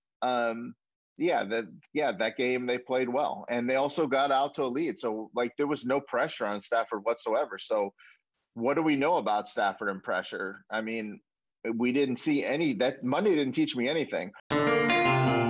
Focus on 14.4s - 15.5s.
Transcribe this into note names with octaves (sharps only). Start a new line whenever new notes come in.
D3
A#3
F4
C3
A#2